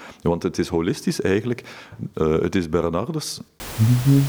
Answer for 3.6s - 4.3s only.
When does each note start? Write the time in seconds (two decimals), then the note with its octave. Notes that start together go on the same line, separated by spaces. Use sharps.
3.78 A2
3.87 B2
4.05 C#3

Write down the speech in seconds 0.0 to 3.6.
Want het is holistisch eigenlijk, uh, het is Bernardus